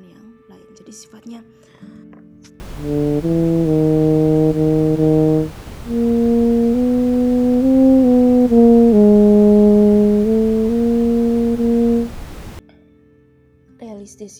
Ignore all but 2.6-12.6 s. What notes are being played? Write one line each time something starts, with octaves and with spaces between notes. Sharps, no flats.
D3
E3
D#3
D#3
D#3
A#3
B3
C4
B3
A#3
G#3
A3
A#3
A#3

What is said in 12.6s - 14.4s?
realistis